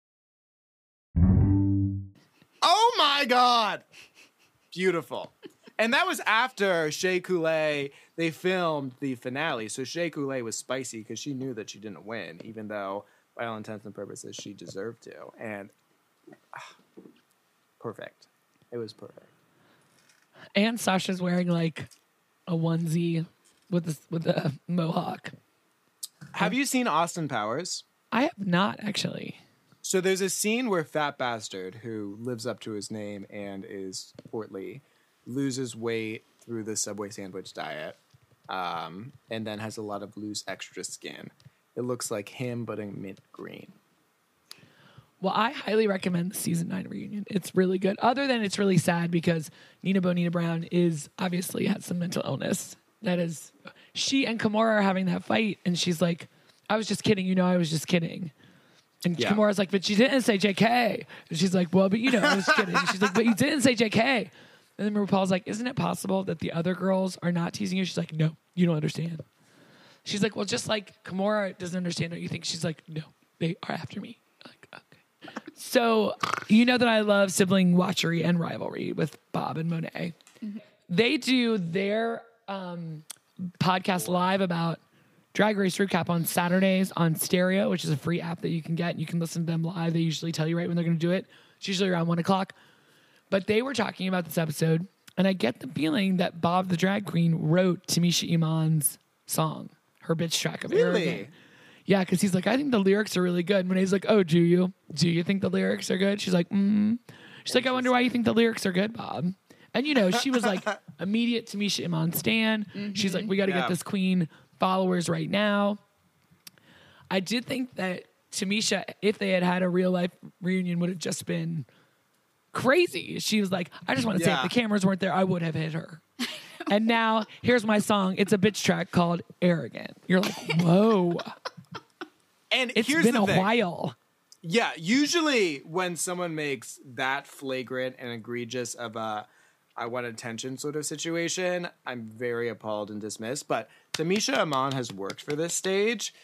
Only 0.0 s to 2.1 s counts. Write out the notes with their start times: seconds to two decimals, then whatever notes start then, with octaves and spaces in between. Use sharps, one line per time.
1.16 F2
1.22 F#2
1.28 A2
1.34 B2
1.41 G2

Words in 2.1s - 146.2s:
Oh my God! Beautiful. And that was after Shea Coulee, they filmed the finale. So Shea Coulee was spicy because she knew that she didn't win, even though, by all intents and purposes, she deserved to. And ah, perfect. It was perfect. And Sasha's wearing like a onesie with a, with a mohawk. Have you seen Austin Powers? I have not actually. So there's a scene where Fat Bastard, who lives up to his name and is portly, loses weight through the Subway sandwich diet, um, and then has a lot of loose extra skin. It looks like him, but in mint green. Well, I highly recommend the season nine reunion. It's really good. Other than it's really sad because Nina Bo'nina Brown is obviously has some mental illness. That is, she and Kimora are having that fight, and she's like, "I was just kidding, you know, I was just kidding." And Yeah. Kimora's like, "But you didn't say J.K." And she's like, "Well, but you know, I was kidding." And she's like, "But you didn't say J.K." And then RuPaul's like, "Isn't it possible that the other girls are not teasing you?" She's like, "No, you don't understand." She's like, "Well, just like Kimora doesn't understand what you think." She's like, "No, they are after me." So you know that I love sibling watchery and rivalry with Bob and Monet. They do their um, podcast live about Drag Race Recap on Saturdays on Stereo, which is a free app that you can get. You can listen to them live. They usually tell you right when they're going to do it. It's usually around one o'clock. But they were talking about this episode, and I get the feeling that Bob the Drag Queen wrote Tamisha Iman's song, her bitch track of Really? Arrogant. Yeah, because he's like, I think the lyrics are really good. And Monet's like, Oh, do you? Do you think the lyrics are good? She's like, mm. She's like, I wonder why you think the lyrics are good, Bob. And you know, she was like immediate Tamisha Iman stan. She's like, we got to Yeah. get this queen followers right now. I did think that Tamisha, if they had had a real life reunion, would have just been crazy. She was like, I just want to say, if the cameras weren't there, I would have hit her. and now here's my song. It's a bitch track called Arrogant. You're like, whoa. And It's here's been the a thing. while. Yeah, usually when someone makes that flagrant and egregious of a I want attention sort of situation, I'm very appalled and dismissed. But Tamisha Iman has worked for this stage.